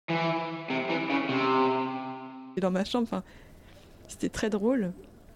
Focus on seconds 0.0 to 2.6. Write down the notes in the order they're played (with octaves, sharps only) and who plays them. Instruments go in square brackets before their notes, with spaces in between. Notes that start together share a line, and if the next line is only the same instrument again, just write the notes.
[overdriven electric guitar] E3
C3
E3
C#3
C3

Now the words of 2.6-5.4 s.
es dans ma chambre. Enfin, c'était très drôle.